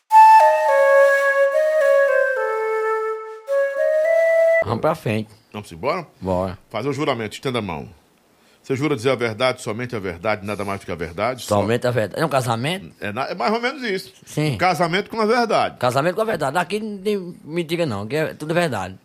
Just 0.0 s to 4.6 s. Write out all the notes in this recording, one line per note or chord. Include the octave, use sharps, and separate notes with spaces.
A5
D#5
C#5
D#5
C#5
C5
A4
C#5
D#5
E5